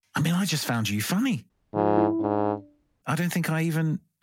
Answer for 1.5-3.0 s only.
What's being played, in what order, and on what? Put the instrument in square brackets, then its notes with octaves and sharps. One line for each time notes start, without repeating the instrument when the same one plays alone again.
[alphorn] G#2 [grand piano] F3
[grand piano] E4
[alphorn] G#2 [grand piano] D4